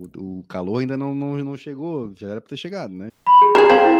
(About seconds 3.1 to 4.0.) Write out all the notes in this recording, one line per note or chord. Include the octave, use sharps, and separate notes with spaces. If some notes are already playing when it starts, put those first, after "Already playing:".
B5
G#4
G#4 A#4 G#6 C7 E7
C4 F5 E7 F#7
E4